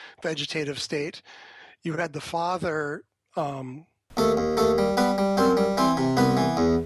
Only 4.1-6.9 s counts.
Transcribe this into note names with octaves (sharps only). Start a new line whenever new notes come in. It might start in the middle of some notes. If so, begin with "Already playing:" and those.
D#2 A3 A4
D#2
D#2 A3 A4
G3
G3 B3 B4
G3
F#2 C4 C5
G3
E3 C4 C5
C3
C2 B3 B4
E3
E2